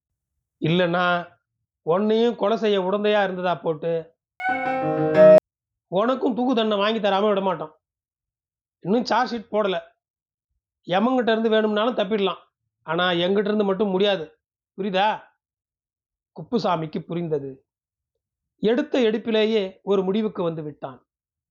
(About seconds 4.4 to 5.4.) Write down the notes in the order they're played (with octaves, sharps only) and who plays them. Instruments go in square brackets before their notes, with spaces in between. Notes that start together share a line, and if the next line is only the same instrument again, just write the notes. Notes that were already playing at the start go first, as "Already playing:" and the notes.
Already playing: [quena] F#5
[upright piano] C4
C4
D#3
D#3
[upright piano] F#3 [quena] D#5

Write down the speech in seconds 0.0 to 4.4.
இல்லைன்னா உன்னையும் கொலை செய்ய உடந்தையா இருந்ததா போட்டு